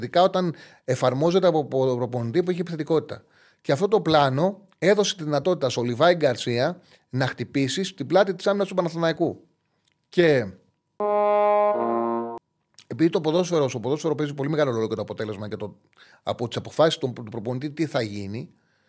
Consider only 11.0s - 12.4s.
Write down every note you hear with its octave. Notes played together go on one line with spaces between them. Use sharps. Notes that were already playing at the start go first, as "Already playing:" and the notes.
Already playing: G#3
A#2